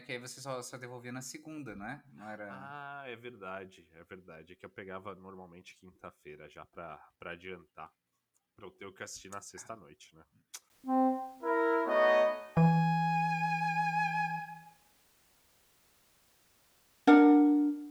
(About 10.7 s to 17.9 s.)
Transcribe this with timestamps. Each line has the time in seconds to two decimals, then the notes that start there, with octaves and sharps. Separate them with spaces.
10.86 C4
11.44 E4 A#4
11.86 A3 B3 D#4 F#4 C#5 D#5
12.57 E3 G#5
17.07 D4 A#4 F#5